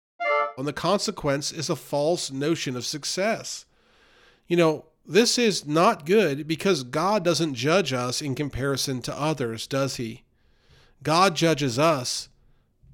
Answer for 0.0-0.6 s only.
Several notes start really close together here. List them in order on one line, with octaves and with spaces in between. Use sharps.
F5 D5 A4